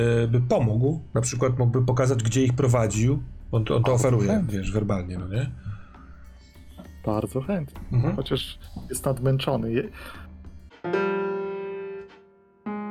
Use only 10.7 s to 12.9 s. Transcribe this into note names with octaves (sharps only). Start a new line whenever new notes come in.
F3
G3
G#3